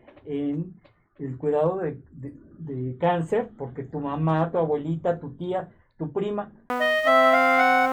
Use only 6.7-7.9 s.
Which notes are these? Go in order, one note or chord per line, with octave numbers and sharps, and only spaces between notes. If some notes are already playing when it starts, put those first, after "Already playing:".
Already playing: B3
D#5
C4 E5
F5
F#5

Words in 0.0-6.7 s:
en el cuidado de, cáncer, porque tu mamá, tu abuelita, tu tía, tu prima